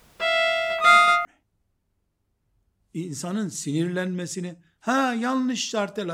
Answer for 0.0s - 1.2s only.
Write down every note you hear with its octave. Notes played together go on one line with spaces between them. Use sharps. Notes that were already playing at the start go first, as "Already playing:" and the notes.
E5 F5
F5 D#6